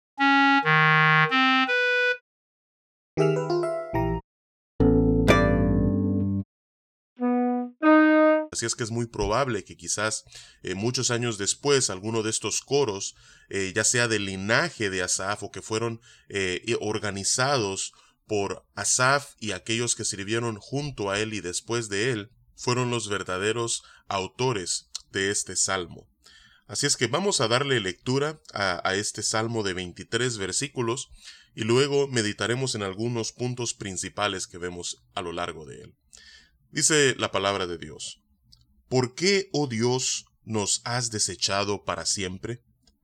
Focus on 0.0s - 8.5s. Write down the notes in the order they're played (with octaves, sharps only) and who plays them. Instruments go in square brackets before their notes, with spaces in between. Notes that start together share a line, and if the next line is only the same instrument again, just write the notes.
[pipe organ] C#4
D#3
C4
B4
[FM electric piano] D#3 G4 G#4 E5 E6 F6
B4
F4
E5 F5
A#1 E3 G4 A#5
[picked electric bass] A1 [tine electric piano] B3 C#4 A4
[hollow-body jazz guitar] G2 D5
[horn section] B3
D#4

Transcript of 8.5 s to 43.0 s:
Así es que es muy probable que quizás muchos años después alguno de estos coros, ya sea del linaje de Asaf o que fueron organizados por Asaf y aquellos que sirvieron junto a él y después de él, fueron los verdaderos autores de este salmo. Así es que vamos a darle lectura a, este salmo de 23 versículos y luego meditaremos en algunos puntos principales que vemos a lo largo de él. Dice la palabra de Dios, ¿Por qué, oh Dios, nos has desechado para siempre?